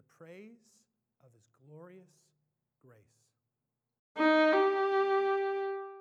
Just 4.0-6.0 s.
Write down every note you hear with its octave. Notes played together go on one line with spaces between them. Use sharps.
D#4
G4